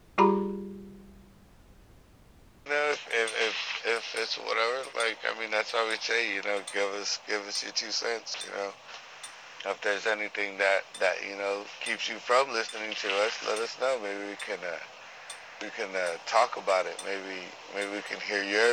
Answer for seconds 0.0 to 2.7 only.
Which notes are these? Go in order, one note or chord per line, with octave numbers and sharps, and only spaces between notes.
G3 F4 G4 G#4 A#5 B5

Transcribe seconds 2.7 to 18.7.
know, if, if if if it's whatever, like I mean, that's why we say, you know, give us give us your two cents. You know, if there's anything that that you know keeps you from listening to us, let us know. Maybe we can. Uh, we can uh, talk about it. Maybe maybe we can hear your